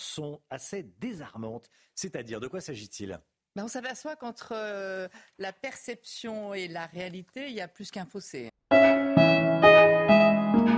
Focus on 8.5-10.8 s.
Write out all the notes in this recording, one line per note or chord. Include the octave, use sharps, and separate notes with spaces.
C#4 E5
E3 E5
G#4 D#5
G#3 E5
A#3